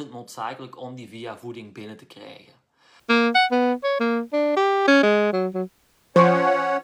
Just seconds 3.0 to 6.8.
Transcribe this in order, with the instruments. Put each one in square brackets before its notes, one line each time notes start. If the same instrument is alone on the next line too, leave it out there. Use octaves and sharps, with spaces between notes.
[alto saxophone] A#3
F#5
B3
C#5
A#3
D4
G4
C#4
G#3
F#3
F#3
[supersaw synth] F3 [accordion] C#4 C#5 F#5 [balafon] F4 C#6 [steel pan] C5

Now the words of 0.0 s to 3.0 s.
het noodzakelijk om die via voeding binnen te krijgen.